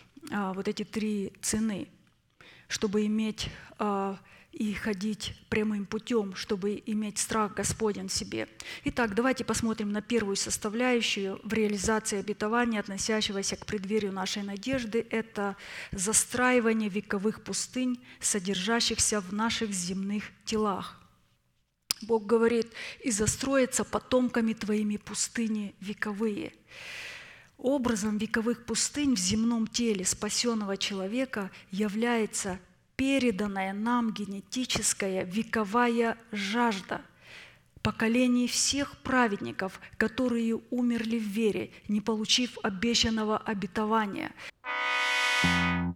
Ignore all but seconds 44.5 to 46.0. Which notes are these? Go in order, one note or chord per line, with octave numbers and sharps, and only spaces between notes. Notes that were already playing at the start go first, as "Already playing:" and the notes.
B3 C#4 D#4
F2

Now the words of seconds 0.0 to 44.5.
а, вот эти три цены, чтобы иметь а, и ходить прямым путем, чтобы иметь страх Господень в себе. Итак, давайте посмотрим на первую составляющую в реализации обетования, относящегося к преддверию нашей надежды. Это застраивание вековых пустынь, содержащихся в наших земных телах. Бог говорит, «И застроятся потомками твоими пустыни вековые». Образом вековых пустынь в земном теле спасенного человека является переданная нам генетическая вековая жажда поколений всех праведников, которые умерли в вере, не получив обещанного обетования.